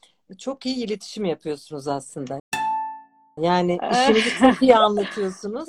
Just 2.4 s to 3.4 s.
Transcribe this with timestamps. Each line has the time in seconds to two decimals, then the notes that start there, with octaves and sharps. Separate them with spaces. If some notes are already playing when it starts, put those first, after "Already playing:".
2.53 A5